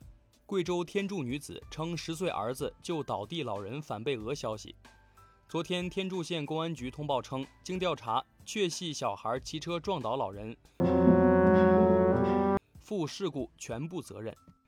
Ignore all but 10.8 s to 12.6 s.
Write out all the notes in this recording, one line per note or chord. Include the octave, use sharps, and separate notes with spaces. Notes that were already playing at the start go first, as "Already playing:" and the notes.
Already playing: F2 F#3
F2
G#2
A3
B2 G3